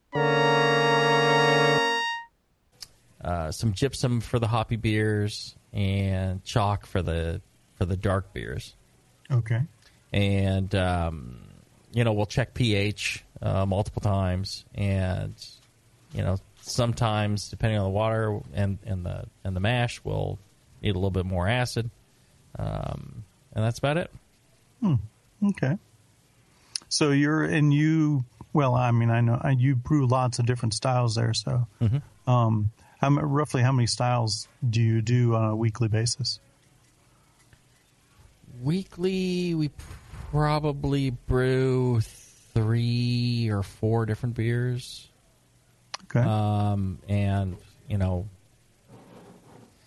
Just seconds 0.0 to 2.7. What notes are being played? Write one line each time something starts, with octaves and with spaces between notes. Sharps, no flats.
D3 A#3 C#4 A#5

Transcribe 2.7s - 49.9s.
uh, some gypsum for the hoppy beers and chalk for the for the dark beers. Okay. And um, you know we'll check pH uh, multiple times, and you know sometimes depending on the water and, and the and the mash, we'll need a little bit more acid, um, and that's about it. Okay. So you're and you Well, I mean, I know I, you brew lots of different styles there. So, um, how, roughly how many styles do you do on a weekly basis? Weekly, we probably brew three or four different beers. Okay. Um, and, you know,